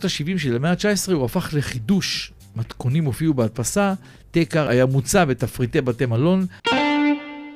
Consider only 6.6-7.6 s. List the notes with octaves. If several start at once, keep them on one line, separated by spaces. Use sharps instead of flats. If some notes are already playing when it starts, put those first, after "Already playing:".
A#4
C4
D4